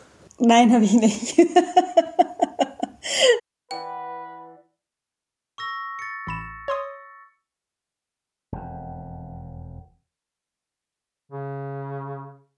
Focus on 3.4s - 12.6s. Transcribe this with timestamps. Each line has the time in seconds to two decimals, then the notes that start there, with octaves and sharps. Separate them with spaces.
3.71 E3 B4 D5 F#5 G5
5.58 C#6 E6 A#6
5.99 A6 C#7
6.27 A1 B5 E7
6.68 C#5 C6 D#6
8.52 E1 F2
11.32 C#3